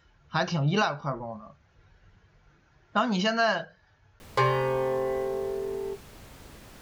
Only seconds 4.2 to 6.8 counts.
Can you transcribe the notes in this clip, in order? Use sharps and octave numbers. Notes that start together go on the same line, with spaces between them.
C3 A3 G#5 A#5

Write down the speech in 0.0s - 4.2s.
还挺依赖快攻的，然后你现在